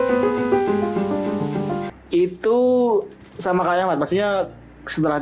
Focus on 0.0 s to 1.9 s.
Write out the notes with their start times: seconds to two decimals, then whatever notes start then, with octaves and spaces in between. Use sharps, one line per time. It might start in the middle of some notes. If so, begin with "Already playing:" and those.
Already playing: C4 B4
0.09 B3
0.23 G#4
0.37 B3
0.52 G4
0.67 G#3
0.82 F4
0.96 G3
1.11 D4
1.26 G#3
1.40 D3
1.55 G3
1.69 F4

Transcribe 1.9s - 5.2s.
itu sama kayak Mat, maksudnya setelah